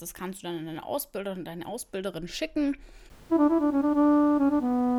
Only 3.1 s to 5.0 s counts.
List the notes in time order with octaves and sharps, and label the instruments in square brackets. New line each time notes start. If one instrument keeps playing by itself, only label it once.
[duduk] E4
D4
E4
D4
C#4
D4
D4
C#4
D4
B3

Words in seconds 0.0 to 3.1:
Das kannst du dann an deine Ausbilder und deine Ausbilderin schicken.